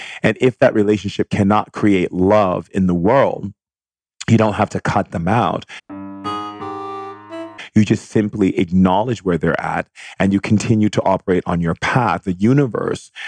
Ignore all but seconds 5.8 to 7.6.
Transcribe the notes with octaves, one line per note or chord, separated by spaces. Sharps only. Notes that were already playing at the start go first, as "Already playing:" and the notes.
G2
G#2 G#4
G#2 G4
E4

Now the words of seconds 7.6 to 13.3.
You just simply acknowledge where they're at and you continue to operate on your path. The universe